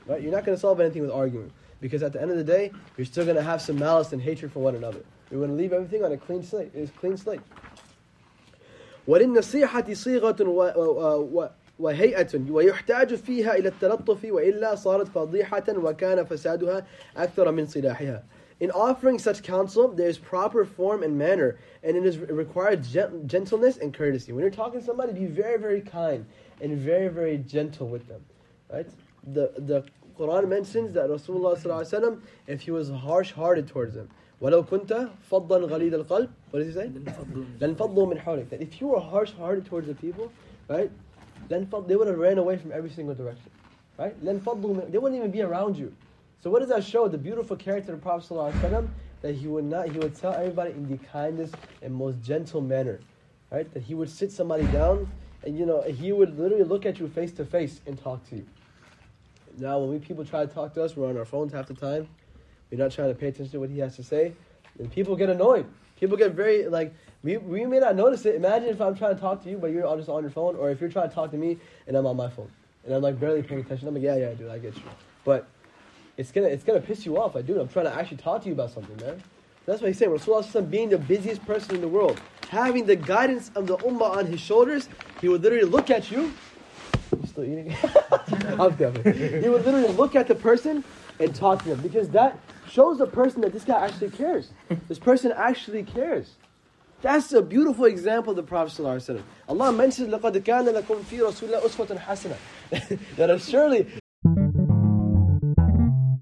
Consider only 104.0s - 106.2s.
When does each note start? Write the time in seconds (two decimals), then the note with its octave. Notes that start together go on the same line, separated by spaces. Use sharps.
104.25 F#2 E3
104.37 G3
104.40 D3
104.55 D3 F#3
104.69 G#2 F3
104.83 G#2
104.99 G#2
105.14 F#2
105.28 D3
105.42 D3
105.57 E2 E3
105.68 G#3
105.72 C3 A3
105.79 A#3
105.86 C3